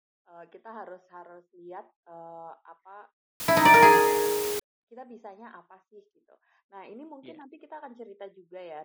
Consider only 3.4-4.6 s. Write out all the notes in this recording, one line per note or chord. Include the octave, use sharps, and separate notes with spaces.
E4
D#4
D5
A#4
G#4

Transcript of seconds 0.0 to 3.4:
Uh, kita harus harus lihat uh, apa